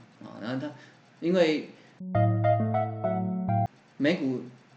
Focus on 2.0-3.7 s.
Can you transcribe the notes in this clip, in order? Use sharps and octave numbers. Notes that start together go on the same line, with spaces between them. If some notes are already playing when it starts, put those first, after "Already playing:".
Already playing: F#3
A2 D#5 F5
D#5 F5
A3
E5 F#5
F#3 E5 F#5
A2 F5 G5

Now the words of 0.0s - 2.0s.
啊，然后它因为